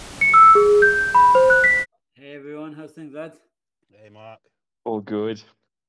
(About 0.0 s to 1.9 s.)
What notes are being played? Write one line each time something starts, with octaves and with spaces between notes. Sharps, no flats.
C#7
E6
G#4
G6
B5
C5
F#6
B6